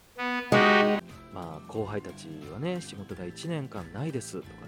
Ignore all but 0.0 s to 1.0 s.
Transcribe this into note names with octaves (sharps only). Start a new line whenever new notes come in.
B3
G#3 D#4 F#4 G4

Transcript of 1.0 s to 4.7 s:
まあ、後輩たちはね仕事が1年間ないですとか